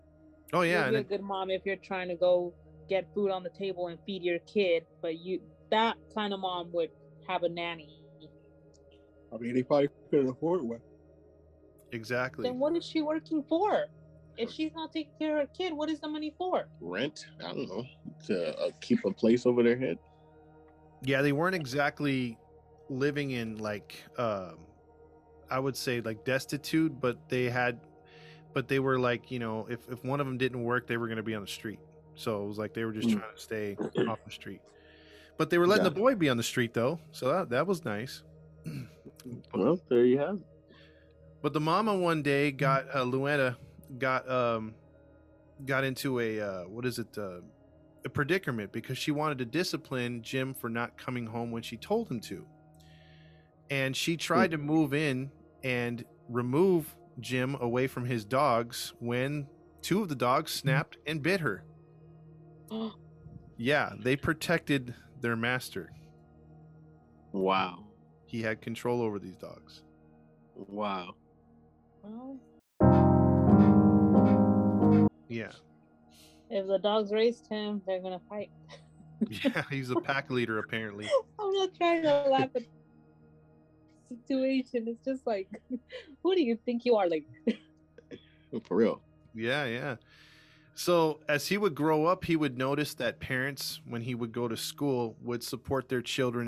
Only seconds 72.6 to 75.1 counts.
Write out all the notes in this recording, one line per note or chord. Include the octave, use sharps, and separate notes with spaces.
F2 C3 G3 C4 D#4
G#2 D#3 G3
G#2 G3 C4 D#4
G#2 D#3 A#3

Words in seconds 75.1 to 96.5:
Yeah, if the dogs raised him, they're gonna fight. yeah, he's a pack leader apparently. I'm not trying to laugh at the situation. It's just like, who do you think you are? Like, For real. Yeah, yeah. So as he would grow up, he would notice that parents, when he would go to school, would support their children